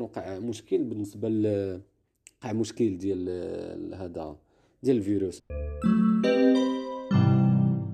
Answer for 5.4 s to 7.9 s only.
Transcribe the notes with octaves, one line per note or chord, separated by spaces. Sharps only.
D2
F#3 A3 E6
C4 G4 B4 D#5
C5 B5
G#2 C3 E3 G3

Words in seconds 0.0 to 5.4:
وقع مشكل بالنسبة ل وقع مشكل ديال هذا ديال الفيروس